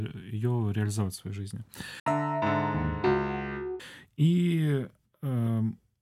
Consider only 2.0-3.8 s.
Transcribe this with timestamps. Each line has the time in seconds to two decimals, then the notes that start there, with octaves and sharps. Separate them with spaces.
2.06 D3 E5 A#5
2.42 G#2 D3
2.75 D#2
3.04 C#2 F#4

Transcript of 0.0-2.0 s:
ее реализовать в своей жизни.